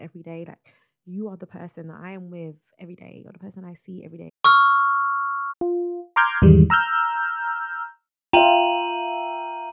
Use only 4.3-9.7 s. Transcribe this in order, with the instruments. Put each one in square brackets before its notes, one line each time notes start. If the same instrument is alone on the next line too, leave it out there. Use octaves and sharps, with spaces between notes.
[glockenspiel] C#6 E6 F6
[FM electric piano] F4
A#5 C6 D6 F6 G6 G#6
E2 G#2 D#3 E3 G3 G#3
A#5 E6 F6 G6
[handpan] F4 [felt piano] E5 F5 G5 [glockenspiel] A#5 D#7 F#7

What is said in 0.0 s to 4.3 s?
every day. Like you are the person that I am with every day. You're the person I see every day.